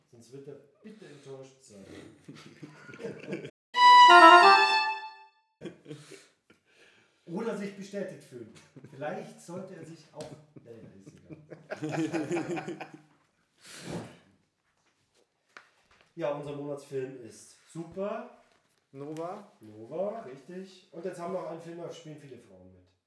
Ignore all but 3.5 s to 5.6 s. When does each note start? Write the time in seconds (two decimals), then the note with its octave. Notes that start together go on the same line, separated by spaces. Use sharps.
3.77 B5
4.10 F4 A#5
4.21 E4
4.31 F4
4.43 G4 A5